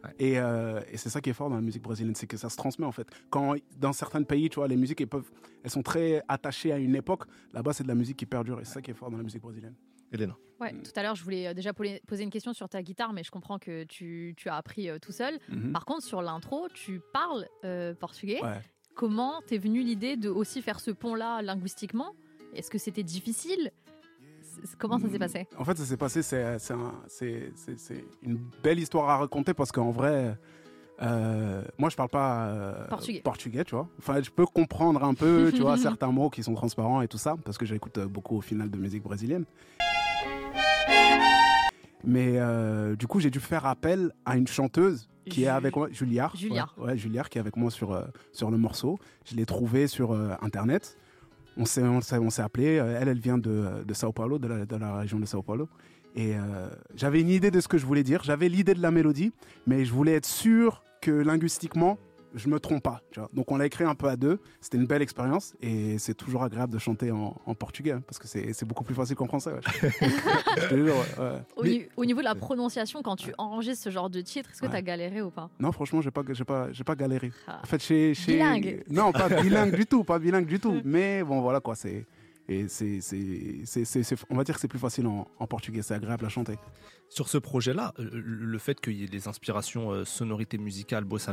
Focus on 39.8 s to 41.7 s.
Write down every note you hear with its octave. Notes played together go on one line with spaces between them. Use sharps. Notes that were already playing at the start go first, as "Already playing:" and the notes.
Already playing: F5 G#5
C#4 G#4
D#5 G5
A#3 C#4 F4 G#4 F5 G#5
G5 A#5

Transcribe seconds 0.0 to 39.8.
Ouais. Et, euh, et c'est ça qui est fort dans la musique brésilienne, c'est que ça se transmet, en fait. Quand, dans certains pays, tu vois, les musiques, elles peuvent, elles sont très attachées à une époque. Là-bas, c'est de la musique qui perdure et c'est ça qui est fort dans la musique brésilienne. Elena. Ouais, tout à l'heure, je voulais euh, déjà poser une question sur ta guitare, mais je comprends que tu, tu as appris euh, tout seul. Mhm. Par contre, sur l'intro, tu parles euh, portugais. Ouais. Comment t'es venu l'idée de aussi faire ce pont-là linguistiquement? Est-ce que c'était difficile? Comment ça s'est passé? En fait, ça s'est passé, c'est c'est un- c'est- c'est- c'est une belle histoire à raconter parce qu'en vrai, euh, moi, je parle pas euh, Portugais. tu vois. Enfin, je peux comprendre un peu, tu vois, certains mots qui sont transparents et tout ça parce que j'écoute beaucoup au final de musique brésilienne.